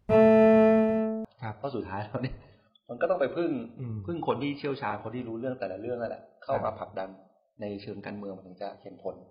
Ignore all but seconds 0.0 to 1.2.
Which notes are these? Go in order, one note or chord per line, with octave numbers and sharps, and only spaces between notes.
A3